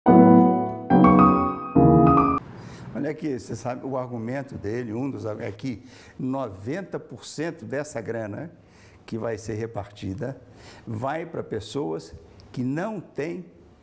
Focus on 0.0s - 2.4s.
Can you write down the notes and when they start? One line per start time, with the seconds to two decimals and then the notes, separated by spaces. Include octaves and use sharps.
0.06 A2 F#3 B3 E4 F#5
0.90 C#3 F#3 B3 D#4 G5
1.04 C#6
1.19 D#6
1.75 D#2 C#3 E3
2.07 D#6
2.17 D6